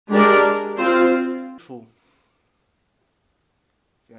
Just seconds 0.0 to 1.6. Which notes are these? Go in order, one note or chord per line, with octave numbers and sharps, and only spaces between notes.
G#3 D4 G4 A#4 D5
C4 F4 C5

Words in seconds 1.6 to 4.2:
voel. Ja,